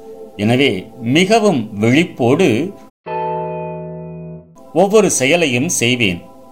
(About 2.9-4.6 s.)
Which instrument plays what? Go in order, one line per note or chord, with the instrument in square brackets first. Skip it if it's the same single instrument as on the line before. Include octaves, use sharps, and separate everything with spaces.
[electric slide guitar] E2 F#4 A4 B4 D#5 A5